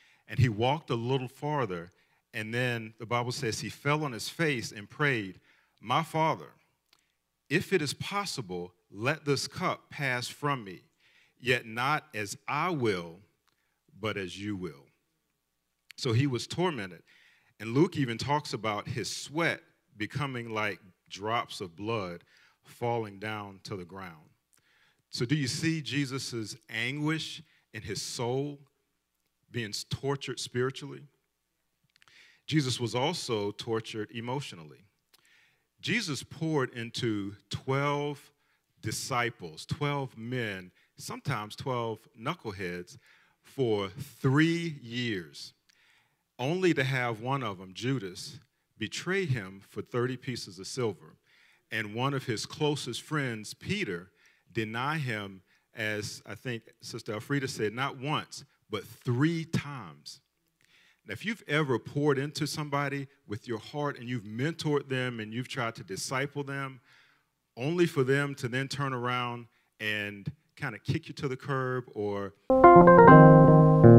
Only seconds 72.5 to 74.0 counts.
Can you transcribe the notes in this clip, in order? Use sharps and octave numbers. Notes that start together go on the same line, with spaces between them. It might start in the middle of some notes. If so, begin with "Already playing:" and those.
Already playing: C4
F4 F5
F3
C5
A#4
D#3 C4 C5
D#3
A#2